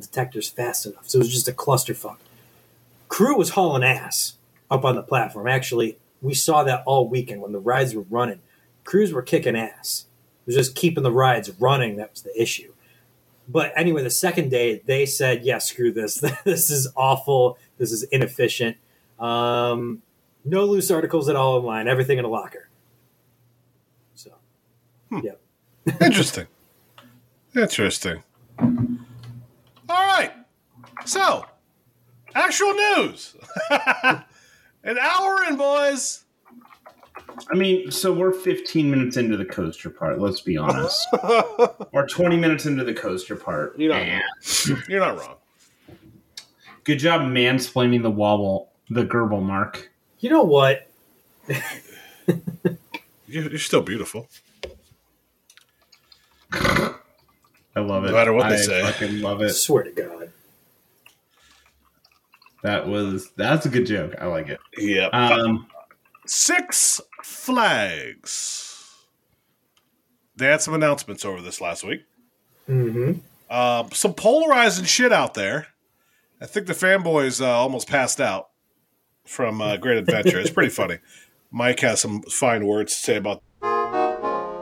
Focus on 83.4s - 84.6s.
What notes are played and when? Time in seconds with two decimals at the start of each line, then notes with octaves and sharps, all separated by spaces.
83.62 A#2 F4 G#4
83.85 A#2
83.92 D#4 F#4
84.08 G#3
84.22 C#4 F4
84.30 F3